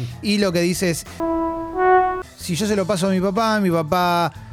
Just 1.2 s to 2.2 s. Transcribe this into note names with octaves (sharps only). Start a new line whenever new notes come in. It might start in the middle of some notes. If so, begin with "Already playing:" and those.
Already playing: E4
F#4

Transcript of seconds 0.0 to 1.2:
Y lo que dice es,